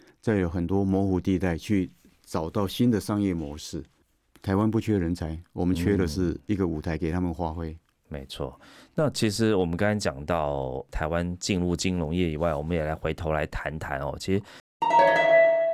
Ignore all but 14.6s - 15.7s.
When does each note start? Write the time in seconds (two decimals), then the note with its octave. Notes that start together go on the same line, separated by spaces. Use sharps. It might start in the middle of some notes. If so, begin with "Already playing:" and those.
14.82 A#5
14.90 E5
14.99 C#5
15.07 D#5
15.16 E5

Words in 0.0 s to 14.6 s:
在有很多模糊地带去找到新的商业模式。台湾不缺人才，我们缺的是一个舞台给他们发挥。没错。那其实我们刚才讲到台湾进入金融业以外，我们也来回头来谈谈哦。其实